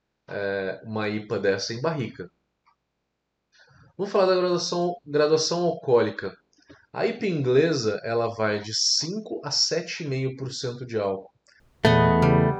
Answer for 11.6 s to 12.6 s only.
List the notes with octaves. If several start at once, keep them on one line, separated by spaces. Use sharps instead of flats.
E2 A#2 A3 B3 D#5
C#3 G3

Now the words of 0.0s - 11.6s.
é, uma IPA dessa em barrica. Vamos falar da graduação, graduação alcoólica. A IPA inglesa ela vai de 5 a 7,5% de álcool.